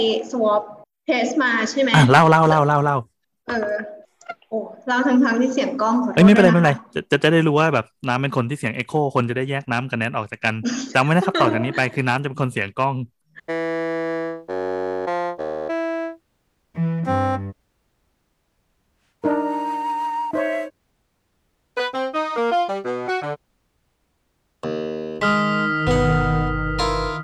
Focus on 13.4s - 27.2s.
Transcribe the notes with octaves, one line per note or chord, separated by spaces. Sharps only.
E3
F#2
F3
D#2
E4
E3
G2 C4
D4 D#4 A#4 A#5
D#4 C5 C#5 E5
B4
C4
D#4
A#3
F4
G3
B2
F#4
D3
D#2
D#3 G#3 D#6 F6 B6
G1 B2 B3 B4 F#5
E4 F4 A#4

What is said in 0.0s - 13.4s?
swab test มาใช่ไหมอะเล่าเล่าเล่าเล่าเล่า เออโอ้เราทั้งทั้งๆที่เสียงกล้องขอโทษเอ้ยไม่เป็นไรไม่ด้เป็นไรวยะจะจะจะได้รู้ว่าแบบน้ำเป็นคนที่เสียงเอ็โคคนจะได้แยกน้ำกับแนทออกจากกันจำไว้นะครับต่อจากนี้ไปคือน้ำจะเป็นคนเสียงกล้อง